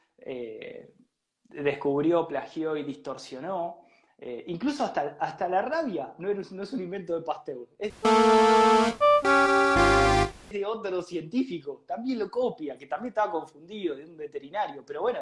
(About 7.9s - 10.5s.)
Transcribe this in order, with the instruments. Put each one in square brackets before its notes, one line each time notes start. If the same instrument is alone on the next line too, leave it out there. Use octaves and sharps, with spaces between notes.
[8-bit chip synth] A3 A#3 [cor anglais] A4
[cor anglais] D5
[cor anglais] C#4 [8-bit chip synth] G4
[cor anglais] C#4
[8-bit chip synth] G#1 F4 G4